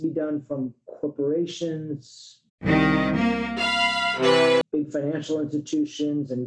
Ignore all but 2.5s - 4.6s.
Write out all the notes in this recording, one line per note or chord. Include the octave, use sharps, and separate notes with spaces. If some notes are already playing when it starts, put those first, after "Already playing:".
C2 D#3
A#3
F5 B5
C3 E3 B4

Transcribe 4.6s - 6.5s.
big financial institutions, and